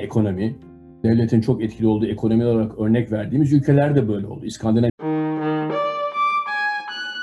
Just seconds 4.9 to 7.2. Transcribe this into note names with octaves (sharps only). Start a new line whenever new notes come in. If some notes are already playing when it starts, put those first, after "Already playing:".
D#3
D#3
D5
D6
G#5
F#6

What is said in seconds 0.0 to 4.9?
ekonomi, devletin çok etkili olduğu ekonomi olarak örnek verdiğimiz ülkeler de böyle oldu. İskandinav